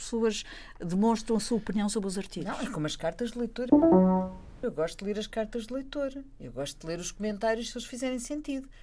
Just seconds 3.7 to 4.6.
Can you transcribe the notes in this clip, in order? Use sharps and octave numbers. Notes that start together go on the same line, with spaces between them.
D4
E4
F#3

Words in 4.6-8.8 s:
Eu gosto de ler as cartas de leitor. Eu gosto de ler os comentários se eles fizerem sentido.